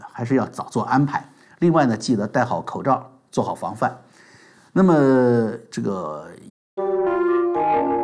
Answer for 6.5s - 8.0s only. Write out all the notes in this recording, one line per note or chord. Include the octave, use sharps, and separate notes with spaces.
G3 F#4
F4
D6
D#3 G#5 A5
A#2 C#4